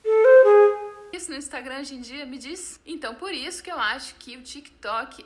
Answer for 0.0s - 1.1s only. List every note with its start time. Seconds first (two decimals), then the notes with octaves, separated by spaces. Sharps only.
0.05 A4
0.24 C5
0.44 G#4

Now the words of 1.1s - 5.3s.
isso no Instagram hoje em dia, me diz? Então, por isso que eu acho que o TikTok